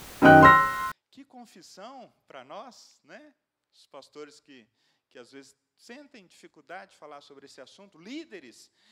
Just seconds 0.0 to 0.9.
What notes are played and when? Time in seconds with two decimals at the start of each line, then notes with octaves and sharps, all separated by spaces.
0.22 F#2 D#3 D#5 G5 F#6
0.43 C6 E6 F6 A#6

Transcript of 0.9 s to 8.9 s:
que confissão para nós, né? Os pastores que, que às vezes sentem dificuldade de falar sobre esse assunto, líderes.